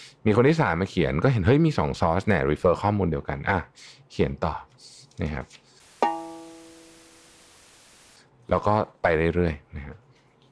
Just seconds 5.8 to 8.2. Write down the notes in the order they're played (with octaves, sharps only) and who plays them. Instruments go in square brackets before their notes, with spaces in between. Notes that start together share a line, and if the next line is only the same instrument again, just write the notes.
[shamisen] E3 G#5 A#5